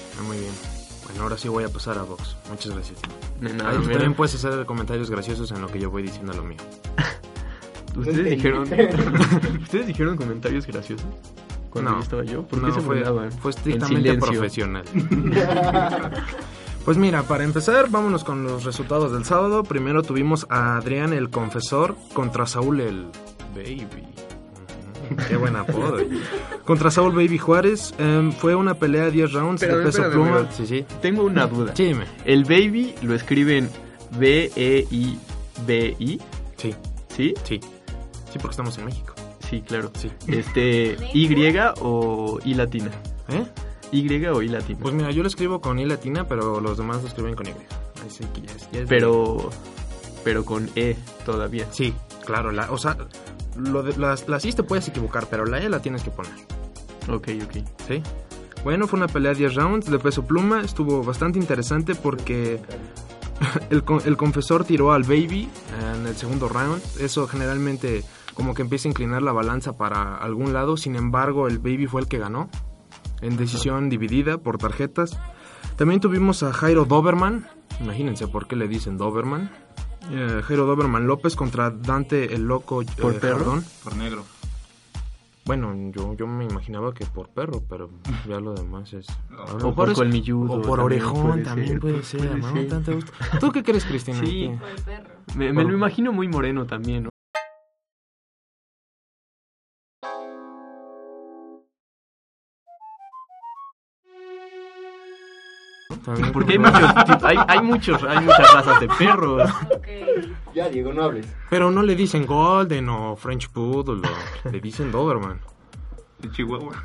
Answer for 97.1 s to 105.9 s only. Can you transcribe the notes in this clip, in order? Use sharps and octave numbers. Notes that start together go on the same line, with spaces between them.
D#5 A5 G6 C7
C4 E4 G#4 C#5 G5
F5
A5
G5
C6
F#5
A#5
C#6
F#4
G#6